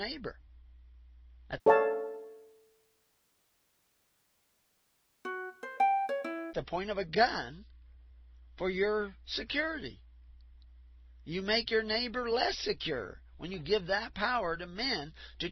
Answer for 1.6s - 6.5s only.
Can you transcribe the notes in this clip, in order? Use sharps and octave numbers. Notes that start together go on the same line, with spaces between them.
A4 C#5 F5 A5
F#4
C5
G5
C#5
E4